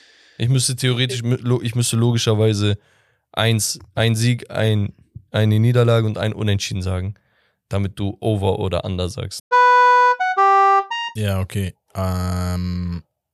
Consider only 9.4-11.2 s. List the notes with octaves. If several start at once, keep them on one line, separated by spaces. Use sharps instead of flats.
B4
F#5
G4
A#5